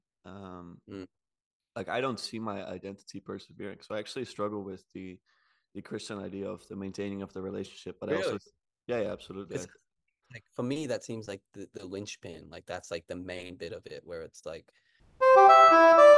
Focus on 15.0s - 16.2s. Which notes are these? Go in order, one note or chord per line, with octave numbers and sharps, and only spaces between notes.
C5
G4
E5
E4
D5